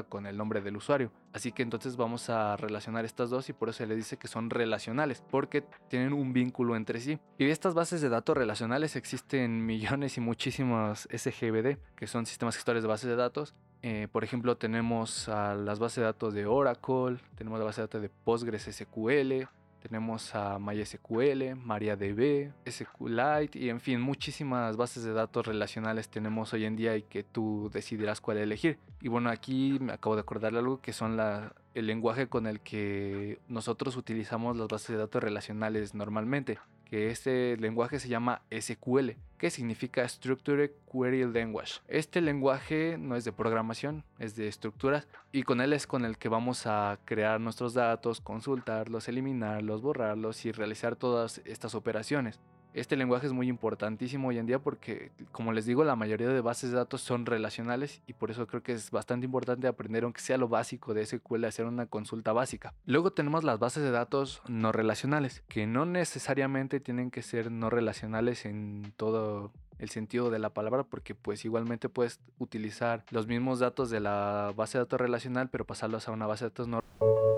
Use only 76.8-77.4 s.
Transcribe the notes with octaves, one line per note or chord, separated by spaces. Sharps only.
A2 A4 C#5
C#5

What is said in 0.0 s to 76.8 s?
con el nombre del usuario. Así que entonces vamos a relacionar estas dos y por eso se le dice que son relacionales, porque tienen un vínculo entre sí. Y de estas bases de datos relacionales existen millones y muchísimos SGBD, que son sistemas gestores de bases de datos, eh, por ejemplo, tenemos a las bases de datos de Oracle, tenemos la base de datos de Postgres SQL, tenemos a MySQL, MariaDB, SQLite y en fin, muchísimas bases de datos relacionales tenemos hoy en día y que tú decidirás cuál elegir. Y bueno, aquí me acabo de acordar algo que son la, el lenguaje con el que nosotros utilizamos las bases de datos relacionales normalmente que este lenguaje se llama SQL, que significa Structured Query Language. Este lenguaje no es de programación, es de estructuras y con él es con el que vamos a crear nuestros datos, consultarlos, eliminarlos, borrarlos y realizar todas estas operaciones. Este lenguaje es muy importantísimo hoy en día porque, como les digo, la mayoría de bases de datos son relacionales y por eso creo que es bastante importante aprender, aunque sea lo básico de SQL, hacer una consulta básica. Luego tenemos las bases de datos no relacionales, que no necesariamente tienen que ser no relacionales en todo el sentido de la palabra porque pues igualmente puedes utilizar los mismos datos de la base de datos relacional pero pasarlos a una base de datos no